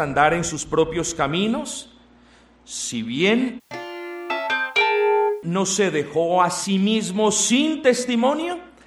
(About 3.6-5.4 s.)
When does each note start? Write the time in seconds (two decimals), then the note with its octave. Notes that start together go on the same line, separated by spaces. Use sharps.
3.71 D4 F4
4.30 C#4 E5 A5
4.50 C4 D#5 G6
4.76 G#4 A#4 G5 A5